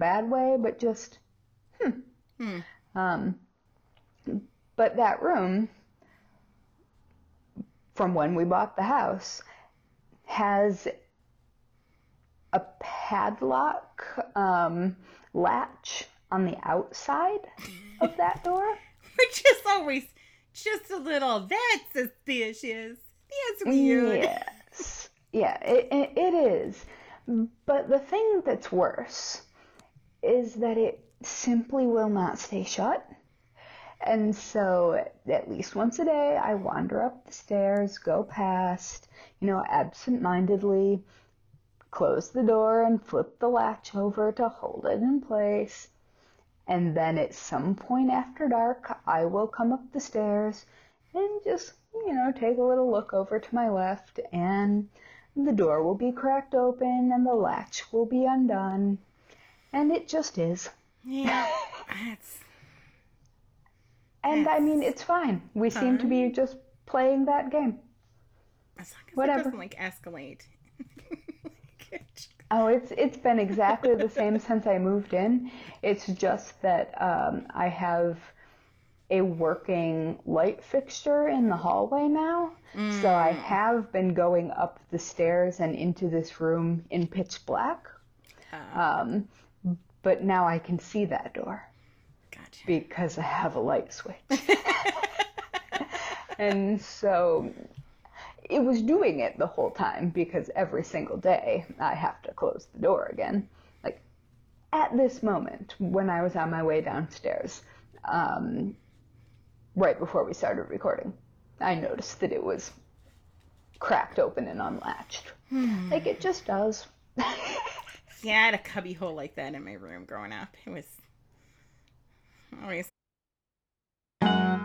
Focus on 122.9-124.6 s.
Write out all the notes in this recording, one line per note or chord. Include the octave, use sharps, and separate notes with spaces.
F#2 F#3 G#3 F#5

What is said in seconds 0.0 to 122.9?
bad way, but just hmm. Um, but that room, from when we bought the house, has a padlock um, latch on the outside of that door. Which is always just a little, that's suspicious. That's weird. Yes. Yeah, it, it, it is. But the thing that's worse is that it simply will not stay shut. And so, at least once a day, I wander up the stairs, go past, you know, absent mindedly, close the door and flip the latch over to hold it in place. And then at some point after dark, I will come up the stairs and just, you know, take a little look over to my left, and the door will be cracked open and the latch will be undone. And it just is. Yeah. That's, And I mean, it's fine. We seem to be just playing that game. as long as Whatever. it doesn't, like, escalate. Oh, it's it's been exactly the same since I moved in. It's just that um, I have a working light fixture in the hallway now, so I have been going up the stairs and into this room in pitch black. Um, but now I can see that door gotcha. because I have a light switch. and so it was doing it the whole time because every single day I have to close the door again. Like at this moment, when I was on my way downstairs, um, right before we started recording, I noticed that it was cracked open and unlatched. like it just does. Yeah, I had a cubby hole like that in my room growing up. It was always